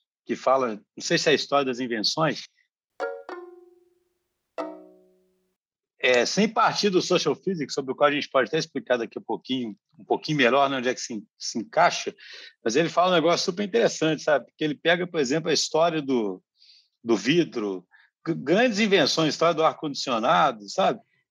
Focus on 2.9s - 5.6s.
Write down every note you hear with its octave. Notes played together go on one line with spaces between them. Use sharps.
A#4 C#5 F#5
F4 F#4
F#3 D#4 E5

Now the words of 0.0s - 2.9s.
que fala, não sei se é a história das invenções,